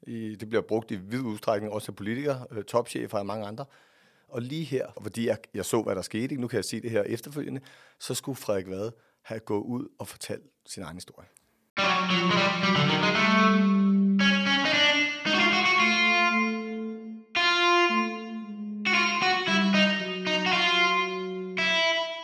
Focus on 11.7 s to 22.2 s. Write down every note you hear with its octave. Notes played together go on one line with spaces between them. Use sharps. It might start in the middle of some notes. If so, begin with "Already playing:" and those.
G3
F#3
F3 F#3
G#3
G3
F#3 G3
D3
D#3
G#3
G3 A3
C#4
C#4
D#4
D4
G#3 D#4
F#4
F4
F#4
F#4
A3 F4
A3
F4
A3
G#3
F#4
F4
F#4
G3 E4
D#4
F#3
D#4
F#4
F#3 F4
E4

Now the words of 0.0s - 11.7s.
I, det bliver brugt i vid udstrækning også af politikere, øh, topchefer og mange andre. Og lige her, fordi jeg, jeg så, hvad der skete, nu kan jeg se det her efterfølgende, så skulle Frederik Vade have gået ud og fortalt sin egen historie.